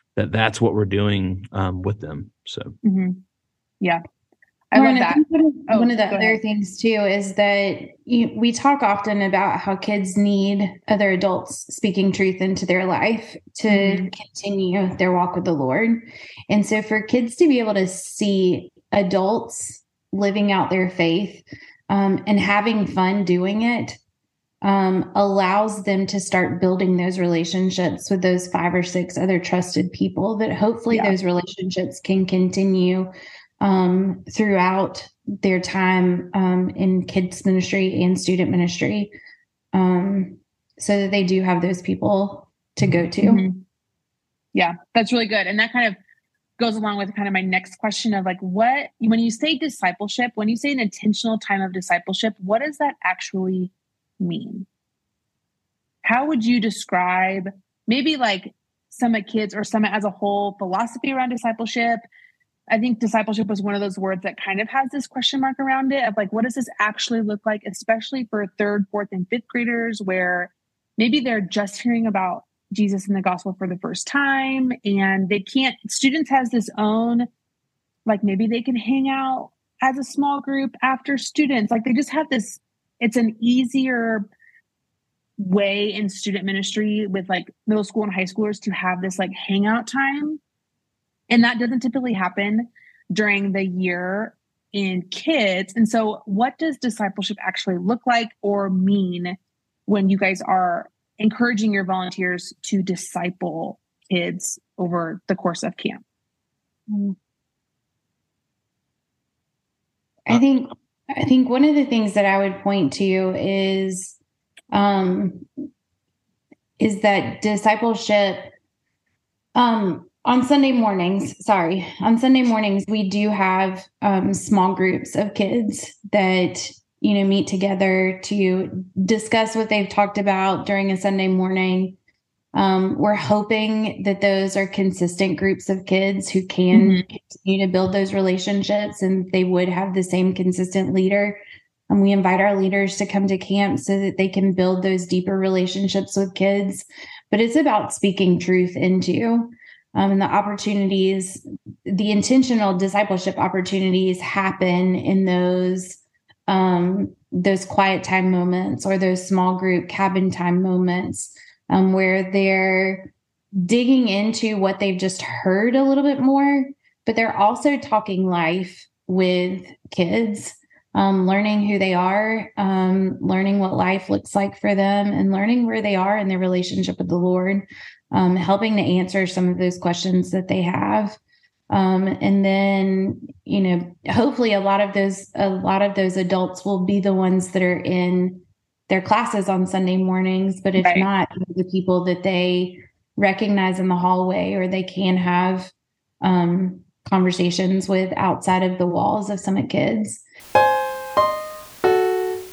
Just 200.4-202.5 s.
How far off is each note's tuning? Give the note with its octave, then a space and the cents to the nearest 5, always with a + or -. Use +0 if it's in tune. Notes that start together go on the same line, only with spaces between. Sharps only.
C5 +0 G#5 +15
D#5 -15 C6 +0
F#4 +0 A4 -5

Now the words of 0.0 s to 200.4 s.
that that's what we're doing um, with them. So, mm-hmm. yeah. I Lauren, love that. I one of, oh, one of the other ahead. things too is that you, we talk often about how kids need other adults speaking truth into their life to mm-hmm. continue their walk with the Lord. And so for kids to be able to see adults living out their faith um, and having fun doing it um, allows them to start building those relationships with those five or six other trusted people that hopefully yeah. those relationships can continue um, throughout their time um, in kids ministry and student ministry um, so that they do have those people to go to mm-hmm. yeah that's really good and that kind of goes along with kind of my next question of like what when you say discipleship when you say an intentional time of discipleship what does that actually mean? How would you describe maybe like summit kids or summit as a whole philosophy around discipleship? I think discipleship was one of those words that kind of has this question mark around it of like what does this actually look like especially for third fourth and fifth graders where maybe they're just hearing about Jesus in the gospel for the first time and they can't students has this own like maybe they can hang out as a small group after students. Like they just have this it's an easier way in student ministry with like middle school and high schoolers to have this like hangout time. And that doesn't typically happen during the year in kids. And so what does discipleship actually look like or mean when you guys are encouraging your volunteers to disciple kids over the course of camp? Mm-hmm. I think I think one of the things that I would point to is um, is that discipleship um, on Sunday mornings, sorry, on Sunday mornings, we do have um, small groups of kids that, you know, meet together to discuss what they've talked about during a Sunday morning. Um, we're hoping that those are consistent groups of kids who can mm-hmm. continue to build those relationships and they would have the same consistent leader. And we invite our leaders to come to camp so that they can build those deeper relationships with kids. But it's about speaking truth into um, and the opportunities, the intentional discipleship opportunities happen in those um, those quiet time moments or those small group cabin time moments um, where they're digging into what they've just heard a little bit more, but they're also talking life with kids, um, learning who they are, um, learning what life looks like for them, and learning where they are in their relationship with the Lord um, helping to answer some of those questions that they have. Um, and then, you know, hopefully a lot of those, a lot of those adults will be the ones that are in their classes on Sunday mornings. But if right. not, the people that they recognize in the hallway or they can have um, conversations with outside of the walls of Summit Kids.